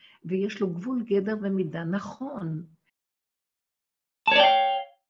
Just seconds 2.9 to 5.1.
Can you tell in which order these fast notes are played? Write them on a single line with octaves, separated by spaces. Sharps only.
A5 C#5 D5 G5 F5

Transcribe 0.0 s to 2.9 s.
ויש לו גבול, גדר ומידה, נכון,